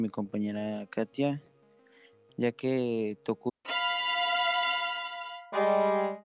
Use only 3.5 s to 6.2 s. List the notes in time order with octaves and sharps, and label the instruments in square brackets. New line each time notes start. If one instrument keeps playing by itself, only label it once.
[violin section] F5 B5 F6
[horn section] G3 G#3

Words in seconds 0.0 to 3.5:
mi compañera Katia, ya que tocó